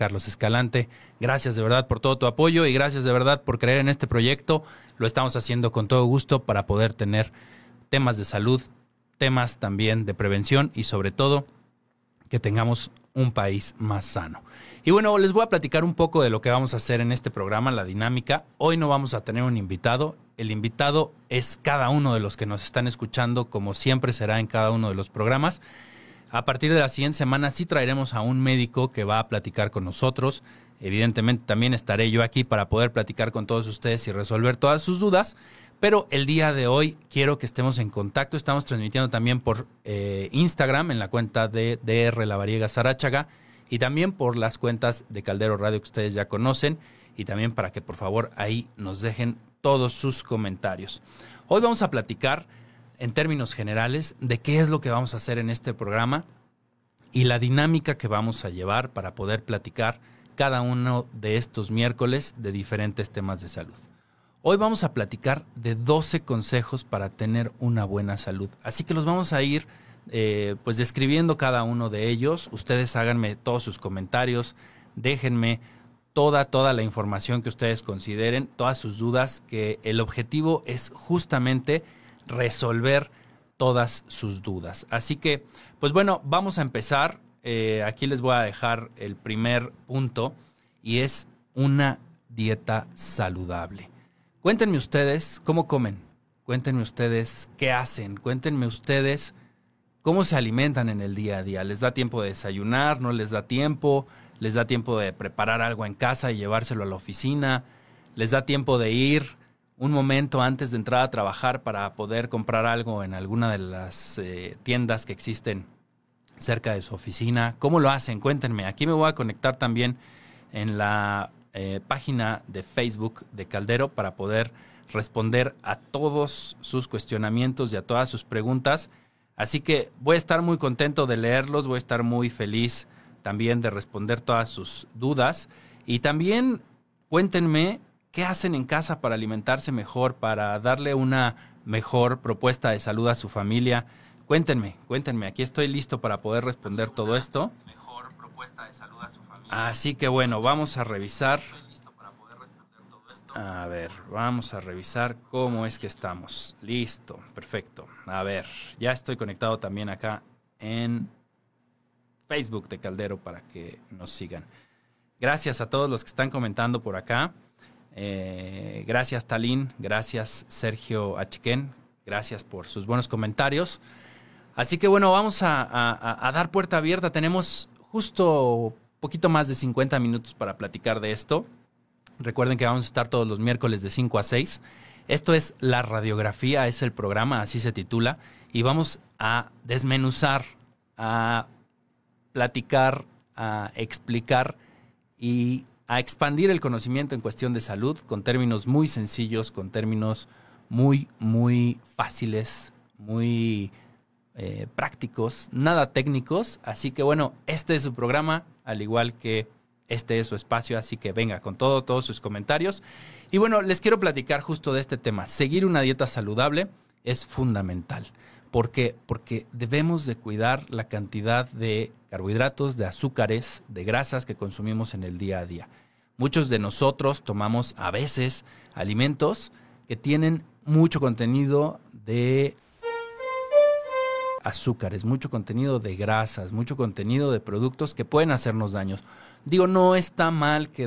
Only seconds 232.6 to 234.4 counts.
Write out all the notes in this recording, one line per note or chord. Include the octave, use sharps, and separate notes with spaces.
A#4
C5
D5
C5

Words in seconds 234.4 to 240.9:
azúcares, mucho contenido de grasas, mucho contenido de productos que pueden hacernos daños. Digo, no está mal que